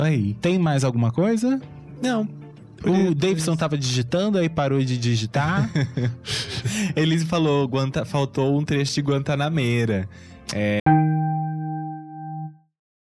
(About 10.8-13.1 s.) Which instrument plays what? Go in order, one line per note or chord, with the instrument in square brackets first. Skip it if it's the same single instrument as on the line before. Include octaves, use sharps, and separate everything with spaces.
[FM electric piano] D#3 G5